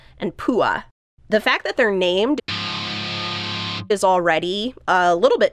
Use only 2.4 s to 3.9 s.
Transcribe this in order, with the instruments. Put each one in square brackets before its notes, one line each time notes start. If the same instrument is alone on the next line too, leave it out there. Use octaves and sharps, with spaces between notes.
[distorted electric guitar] G#2 F3